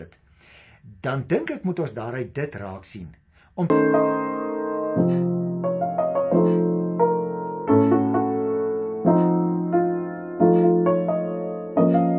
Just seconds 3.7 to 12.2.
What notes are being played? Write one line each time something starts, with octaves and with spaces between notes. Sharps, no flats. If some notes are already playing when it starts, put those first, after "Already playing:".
Already playing: D#3 A3 C#4 C5
D#5
C3 F3 C4
C#5
F5
D#5
C#5
F3 A3 C4 D#4 C5
A#4
A2 A3 C#4 A4
F#4
F#4
F3 C4 D#4
F4
F3 A3 D#4 F4
F4
C#5
D#5
F3 A#3 C#4 D#5
F5